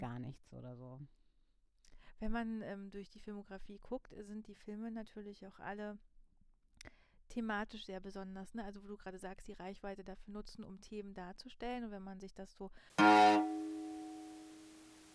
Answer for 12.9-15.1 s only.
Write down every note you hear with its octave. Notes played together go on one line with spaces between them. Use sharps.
G#2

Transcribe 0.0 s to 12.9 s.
gar nichts oder so. Wenn man ähm, durch die Filmografie guckt, sind die Filme natürlich auch alle thematisch sehr besonders. Ne? Also wo du gerade sagst, die Reichweite dafür nutzen, um Themen darzustellen. Und wenn man sich das so